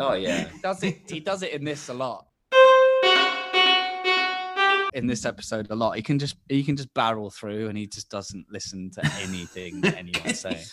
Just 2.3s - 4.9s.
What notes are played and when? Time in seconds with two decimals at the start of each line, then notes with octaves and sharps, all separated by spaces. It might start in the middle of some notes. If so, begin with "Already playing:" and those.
2.52 C5
3.03 F#4
3.54 F#4
4.05 F#4
4.56 G4